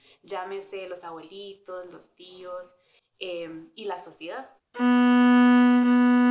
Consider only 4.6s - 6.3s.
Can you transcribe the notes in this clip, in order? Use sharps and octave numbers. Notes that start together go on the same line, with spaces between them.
B3
B3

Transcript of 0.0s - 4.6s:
Llámese los abuelitos, los tíos, Em, y la sociedad.